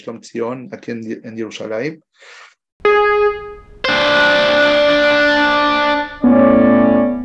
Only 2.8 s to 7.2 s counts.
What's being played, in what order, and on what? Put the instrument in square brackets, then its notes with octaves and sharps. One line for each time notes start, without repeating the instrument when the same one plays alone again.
[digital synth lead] G#4
[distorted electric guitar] D4 C5
[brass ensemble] A2 C#4 D5 [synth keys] B3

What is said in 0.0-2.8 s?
Shlom aquí en, en Jerusalén.